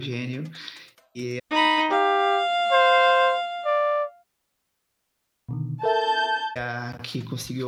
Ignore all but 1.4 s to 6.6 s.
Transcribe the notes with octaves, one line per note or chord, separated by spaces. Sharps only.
D#4 B5
G4 F5
C5
D5
B2 D3 D#3
A4 A#4 E5 A5 G6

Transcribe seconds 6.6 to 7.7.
a, que conseguiu